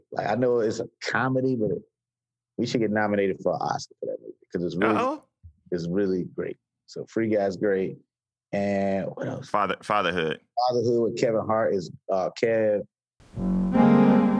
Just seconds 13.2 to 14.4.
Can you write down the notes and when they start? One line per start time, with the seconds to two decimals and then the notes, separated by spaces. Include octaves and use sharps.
13.37 F#1
13.74 D3 G3 G#3 A#3 C4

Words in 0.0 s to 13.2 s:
Like I know it's a comedy, but it, we should get nominated for an Oscar for that movie because it's really Oh, it's really great. So Free Guy's great. And what else? father fatherhood. Fatherhood with Kevin Hart is uh Kev.